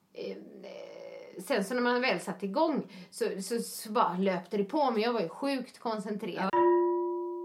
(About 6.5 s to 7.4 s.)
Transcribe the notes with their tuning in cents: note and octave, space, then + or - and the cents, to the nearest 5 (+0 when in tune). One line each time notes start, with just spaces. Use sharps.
F4 +0 D5 +0 B5 -20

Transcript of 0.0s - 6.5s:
eh, eh, Sen så när man väl satt igång så, så, så bara löpte det på mig. Jag var ju sjukt koncentrerad.